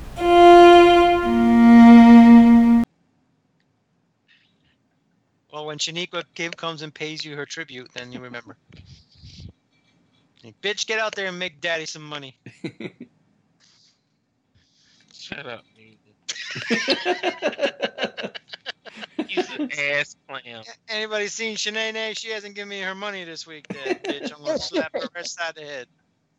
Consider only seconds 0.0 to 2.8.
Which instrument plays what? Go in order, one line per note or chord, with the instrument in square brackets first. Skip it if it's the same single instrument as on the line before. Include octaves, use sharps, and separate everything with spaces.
[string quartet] F4
A#3